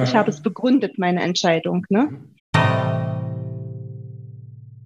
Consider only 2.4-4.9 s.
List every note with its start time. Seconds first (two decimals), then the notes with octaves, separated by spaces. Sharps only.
2.54 A2 C3 E3 G3 A3 D#5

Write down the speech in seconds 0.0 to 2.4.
Aha. ich habe es begründet, meine Entscheidung. Ne?